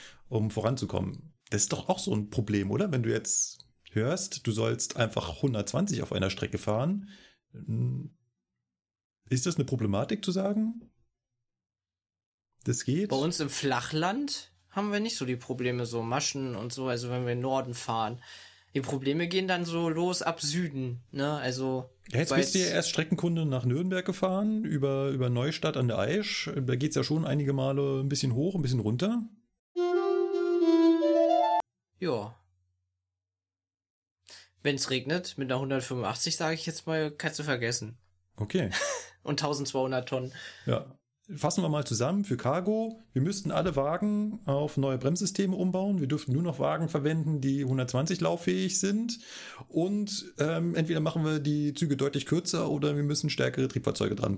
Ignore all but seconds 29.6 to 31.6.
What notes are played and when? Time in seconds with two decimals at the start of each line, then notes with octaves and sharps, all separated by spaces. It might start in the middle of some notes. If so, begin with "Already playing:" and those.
29.76 F4
29.94 G4
30.32 F4
30.59 E4
31.01 D5
31.14 E5
31.28 F5
31.42 A5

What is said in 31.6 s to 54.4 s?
Ja. Wenn es regnet, mit einer 185, sage ich jetzt mal, kannst du vergessen. Okay. Und 1200 Tonnen. Ja. Fassen wir mal zusammen für Cargo. Wir müssten alle Wagen auf neue Bremssysteme umbauen. Wir dürften nur noch Wagen verwenden, die 120 lauffähig sind. Und ähm, entweder machen wir die Züge deutlich kürzer oder wir müssen stärkere Triebfahrzeuge dran